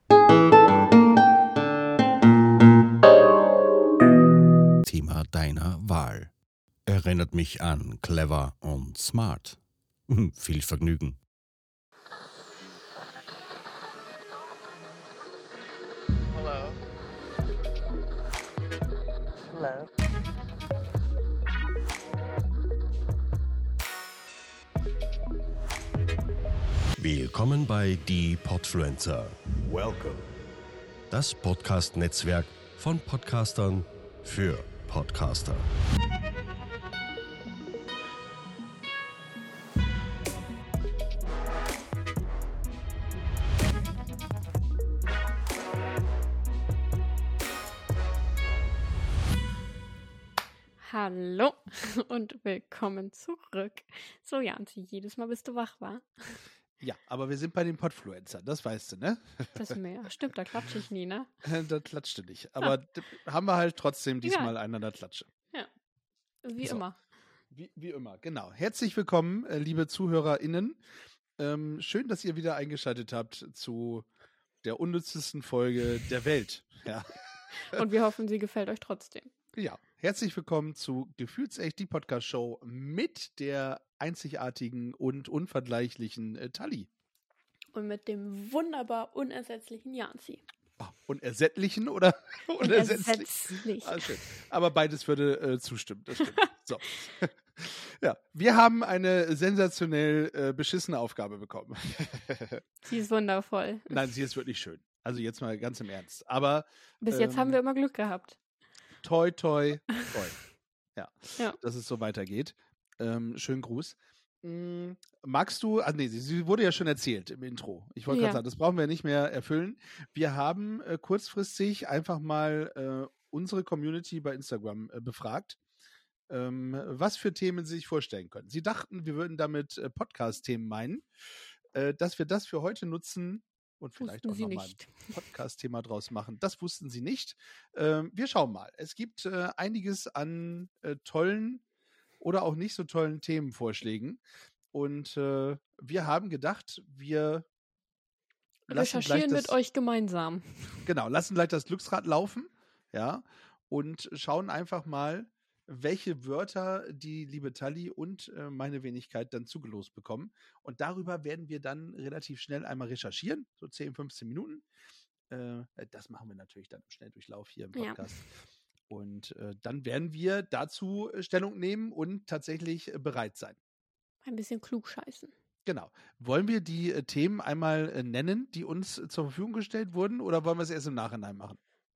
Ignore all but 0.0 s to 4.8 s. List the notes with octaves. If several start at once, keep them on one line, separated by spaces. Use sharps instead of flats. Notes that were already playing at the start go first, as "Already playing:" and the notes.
G#4
E3
A4
G2
A#3
G5
D3
C4
A#2
A#2
G3 D4 D#4 G#4 C5 C#5
B2 E3 D#5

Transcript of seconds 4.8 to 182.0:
Thema deiner Wahl. Erinnert mich an clever und smart. Viel Vergnügen. Hello. Hello. Willkommen bei Die Podfluencer, Welcome. das Podcast-Netzwerk von Podcastern für Podcaster. Hallo und willkommen zurück. So, Janzi, jedes Mal bist du wach, war? Ja, aber wir sind bei den Podfluencer, das weißt du, ne? Das mehr. Stimmt, da klatsche ich nie, ne? da klatschte nicht. Aber d- haben wir halt trotzdem diesmal Ja. einander Klatsche. Wie So. immer. Wie, wie immer, genau. Herzlich willkommen, äh, liebe ZuhörerInnen. Ähm, schön, dass ihr wieder eingeschaltet habt zu der unnützesten Folge der Welt. Ja. Und wir hoffen, sie gefällt euch trotzdem. ja. Herzlich willkommen zu Gefühlsecht, die Podcast-Show mit der einzigartigen und unvergleichlichen äh, Tali. Und mit dem wunderbar unersetzlichen Janzi. Oh, unersättlichen oder unersetzlich? Unersetzlich. Ah. Aber beides würde äh, zustimmen, das stimmt. So. ja, wir haben eine sensationell äh, beschissene Aufgabe bekommen. Sie ist wundervoll. Nein, sie ist wirklich schön. Also jetzt mal ganz im Ernst. Aber Bis jetzt Ähm, haben wir immer Glück gehabt. toi, toi, toi. Ja, Ja. dass es so weitergeht. Ähm, schönen Gruß. Mm, magst du, ah nee, sie, wurde ja schon erzählt im Intro. Ich wollte Ja. gerade sagen, das brauchen wir nicht mehr erfüllen. Wir haben äh, kurzfristig einfach mal äh, unsere Community bei Instagram äh, befragt, ähm, was für Themen sie sich vorstellen können. Sie dachten, wir würden damit äh, Podcast-Themen meinen, äh, dass wir das für heute nutzen und vielleicht Wussten auch nochmal ein Podcast-Thema draus machen. Das wussten sie nicht. Ähm, wir schauen mal. Es gibt äh, einiges an tollen oder auch nicht so tollen Themenvorschlägen. Und äh, wir haben gedacht, wir Recherchieren das, mit euch gemeinsam. Genau, lassen gleich das Glücksrad laufen, ja, und schauen einfach mal, welche Wörter die liebe Tali und äh, meine Wenigkeit dann zugelost bekommen. Und darüber werden wir dann relativ schnell einmal recherchieren, so 10, 15 Minuten. Äh, das machen wir natürlich dann im Schnelldurchlauf hier im Ja. Und äh, dann werden wir dazu äh, Stellung nehmen und tatsächlich äh, bereit sein. Ein bisschen klug scheißen. Genau. Wollen wir die äh, Themen einmal äh, nennen, die uns äh, zur Verfügung gestellt wurden, oder wollen wir es erst im Nachhinein machen?